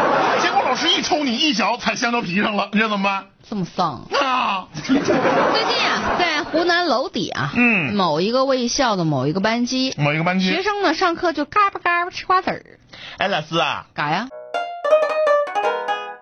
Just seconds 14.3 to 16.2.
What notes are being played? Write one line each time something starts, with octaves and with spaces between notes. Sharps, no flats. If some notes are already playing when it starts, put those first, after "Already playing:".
Already playing: B2 F#3
F5
D5
D#5
D5
D#5
D5
F#4
G#4
F3 G#3 B3 A#4
G#4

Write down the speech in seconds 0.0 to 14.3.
结果老师一抽你一脚踩香蕉皮上了，你知道怎么这么丧。啊， 最近啊，在湖南娄底啊，嗯某一个卫校的某一个班级，某一个班级学，生呢上课就嘎巴嘎巴吃瓜子儿，哎，老师啊，嘎呀？